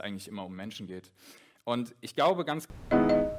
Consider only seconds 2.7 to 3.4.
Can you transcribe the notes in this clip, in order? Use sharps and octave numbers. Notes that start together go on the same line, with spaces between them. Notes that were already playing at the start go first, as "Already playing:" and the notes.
D#3 G#3 B3 E4 D#5
D#5